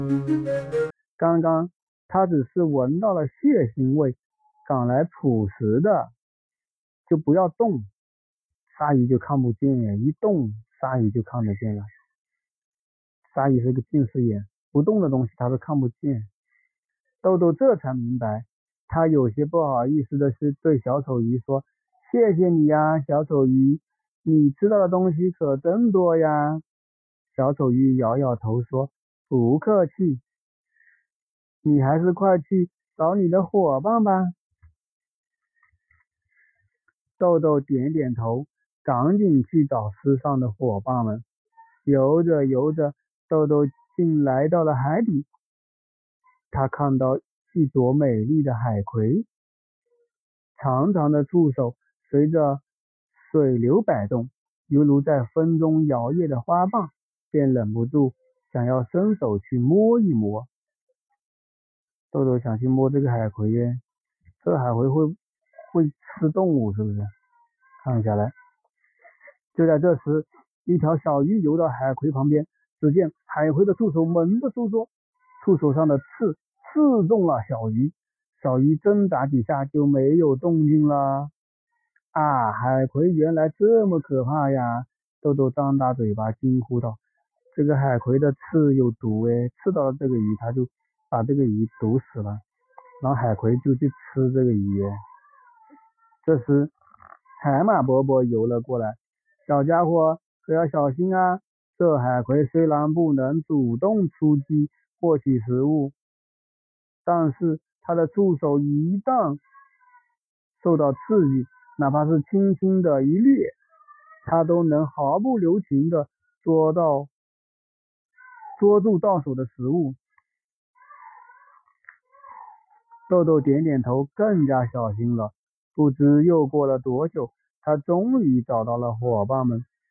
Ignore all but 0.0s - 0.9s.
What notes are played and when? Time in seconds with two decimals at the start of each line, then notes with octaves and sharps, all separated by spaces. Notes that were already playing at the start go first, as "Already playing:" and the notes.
Already playing: C#3
0.09 C#4
0.27 D#4
0.46 D#3 C#5
0.72 A#4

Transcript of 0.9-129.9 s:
刚刚。”他只是闻到了血腥味，赶来捕食的，就不要动，鲨鱼就看不见；一动，鲨鱼就看得见了。鲨鱼是个近视眼，不动的东西它是看不见。豆豆这才明白，他有些不好意思的是对小丑鱼说：“谢谢你呀，小丑鱼，你知道的东西可真多呀。”小丑鱼摇摇头说：“不客气。”你还是快去找你的伙伴吧。豆豆点点头，赶紧去找失上的伙伴们。游着游着，豆豆竟来到了海底。他看到一朵美丽的海葵，长长的触手随着水流摆动，犹如在风中摇曳的花瓣，便忍不住想要伸手去摸一摸。豆豆想去摸这个海葵耶，这海葵会会吃动物是不是？看下来，就在这时，一条小鱼游到海葵旁边，只见海葵的触手猛地收缩，触手上的刺刺中了小鱼，小鱼挣扎几下就没有动静了。啊，海葵原来这么可怕呀！豆豆张大嘴巴惊呼道：“这个海葵的刺有毒诶，刺到了这个鱼，它就。”把这个鱼毒死了，然后海葵就去吃这个鱼。这时，海马伯伯游了过来，小家伙可要小心啊！这海葵虽然不能主动出击获取食物，但是它的触手一旦受到刺激，哪怕是轻轻的一掠，它都能毫不留情的捉到、捉住到手的食物。豆豆点点头，更加小心了。不知又过了多久，他终于找到了伙伴们，